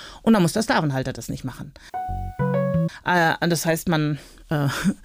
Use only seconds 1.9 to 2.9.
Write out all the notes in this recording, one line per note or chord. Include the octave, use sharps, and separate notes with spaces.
F#5
F#1
C#3 F#3 B4
C#5
E3